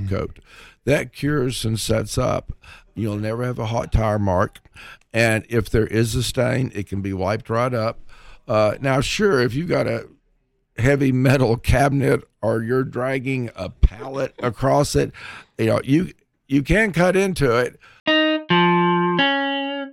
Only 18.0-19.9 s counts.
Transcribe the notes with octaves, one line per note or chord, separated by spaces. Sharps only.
D#4
F3
C#4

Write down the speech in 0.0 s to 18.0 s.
coat that cures and sets up. You'll never have a hot tire mark, and if there is a stain, it can be wiped right up. Uh, now, sure, if you've got a heavy metal cabinet or you're dragging a pallet across it, you know you you can cut into it,